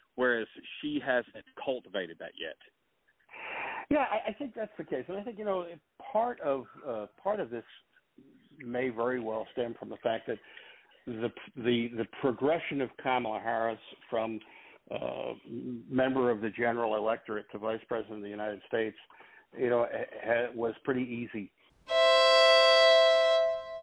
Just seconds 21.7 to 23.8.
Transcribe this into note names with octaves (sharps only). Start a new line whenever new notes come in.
C5 E5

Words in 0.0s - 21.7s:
whereas she hasn't cultivated that yet. Yeah, I, I think that's the case, and I think you know part of uh, part of this may very well stem from the fact that the the the progression of Kamala Harris from uh, member of the general electorate to vice president of the United States you know, it was pretty easy.